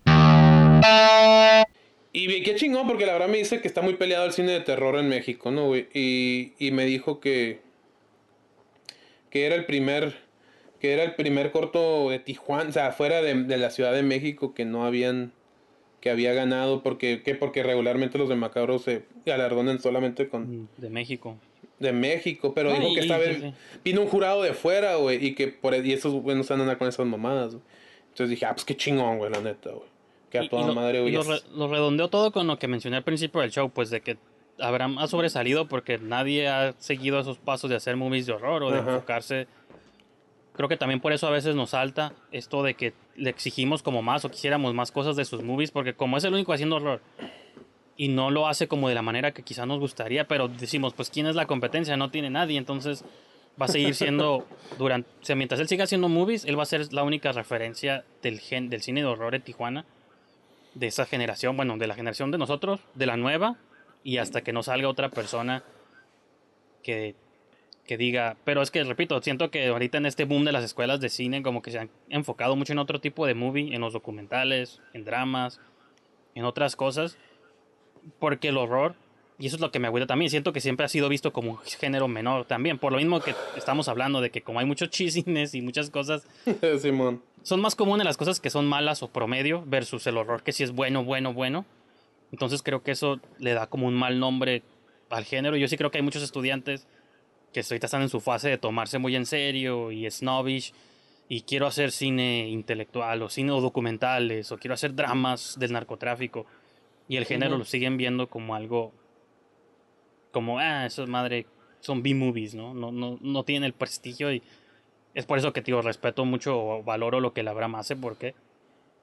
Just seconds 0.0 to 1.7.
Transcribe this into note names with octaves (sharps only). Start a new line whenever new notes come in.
D#2
E5 A5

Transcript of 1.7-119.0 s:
Y vi- qué chingón, porque la verdad me dice que está muy peleado el cine de terror en México, ¿no, güey? Y, y me dijo que. que era el primer. que era el primer corto de Tijuana, o sea, fuera de, de la Ciudad de México que no habían. que había ganado, porque, que porque regularmente los de Macabro se galardonan solamente con De México. de México, pero No, dijo y- que esta sí, vez sí. vino un jurado de fuera, güey, y que por y esos güey no se andan con esas mamadas, güey. Entonces dije, ah, pues qué chingón, güey, la neta, güey. Que a Y- toda y lo, madre, y lo, re- lo redondeó todo con lo que mencioné al principio del show, pues de que Abraham ha sobresalido porque nadie ha seguido esos pasos de hacer movies de horror o de Ajá. enfocarse. Creo que también por eso a veces nos salta esto de que le exigimos como más o quisiéramos más cosas de sus movies, porque como es el único haciendo horror y no lo hace como de la manera que quizá nos gustaría, pero decimos, pues ¿quién es la competencia? No tiene nadie, entonces va a seguir siendo durante, o sea, mientras él siga haciendo movies, él va a ser la única referencia del gen, del cine de horror de Tijuana de esa generación, bueno, de la generación de nosotros, de la nueva, y hasta que no salga otra persona que, que diga, pero es que, repito, siento que ahorita en este boom de las escuelas de cine como que se han enfocado mucho en otro tipo de movie, en los documentales, en dramas, en otras cosas, porque el horror, y eso es lo que me agüita también, siento que siempre ha sido visto como un género menor también, por lo mismo que estamos hablando de que como hay muchos chisines y muchas cosas, Simón. Son más comunes las cosas que son malas o promedio versus el horror que sí es bueno, bueno, bueno. Entonces creo que eso le da como un mal nombre al género. Yo sí creo que hay muchos estudiantes que ahorita están en su fase de tomarse muy en serio y snobbish y quiero hacer cine intelectual o cine o documentales o quiero hacer dramas del narcotráfico y el género lo siguen viendo como algo como ah eso es madre son B-movies, ¿no? No, no no tienen el prestigio y es por eso que tío respeto mucho o valoro lo que el Abraham hace porque